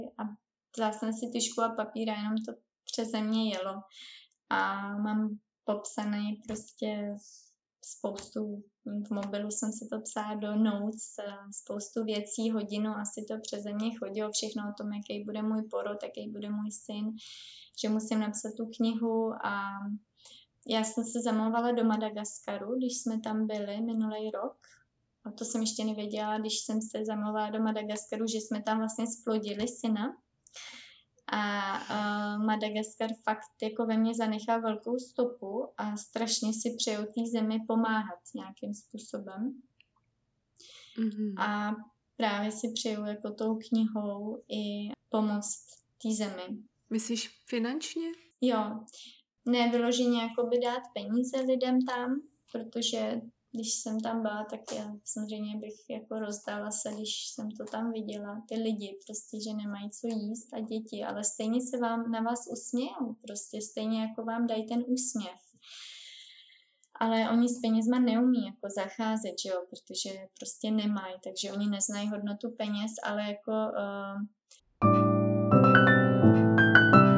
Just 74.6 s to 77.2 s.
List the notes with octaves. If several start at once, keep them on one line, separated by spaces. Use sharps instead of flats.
A2 G3 D4 D6
B2 G3 C4 E6
E6
F#6
A6
A2 E3 A3
G6
F#6
C3 G3 E6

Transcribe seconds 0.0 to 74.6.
a vzala jsem si tyšku a papír a jenom to přeze mě jelo. A mám popsaný prostě spoustu, v mobilu jsem si to psala do notes, spoustu věcí, hodinu asi to přeze mě chodilo, všechno o tom, jaký bude můj porod, jaký bude můj syn, že musím napsat tu knihu a já jsem se zamlouvala do Madagaskaru, když jsme tam byli minulý rok. A to jsem ještě nevěděla, když jsem se zamlouvala do Madagaskaru, že jsme tam vlastně splodili syna. A uh, Madagaskar fakt jako ve mně zanechal velkou stopu a strašně si přeju té zemi pomáhat nějakým způsobem. Mm-hmm. A právě si přeju jako tou knihou i pomoct té zemi. Myslíš finančně? Jo, ne vyloženě by dát peníze lidem tam, protože když jsem tam byla, tak já samozřejmě bych jako rozdala se, když jsem to tam viděla. Ty lidi prostě, že nemají co jíst a děti, ale stejně se vám na vás usmějou, prostě stejně jako vám dají ten úsměv. Ale oni s penězma neumí jako zacházet, že jo, protože prostě nemají, takže oni neznají hodnotu peněz, ale jako uh,